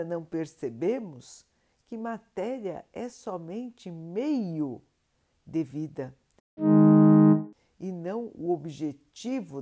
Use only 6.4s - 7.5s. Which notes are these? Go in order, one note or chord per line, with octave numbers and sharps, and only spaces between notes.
D#3 G#3 D#4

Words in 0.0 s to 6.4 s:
não percebemos que matéria é somente meio de vida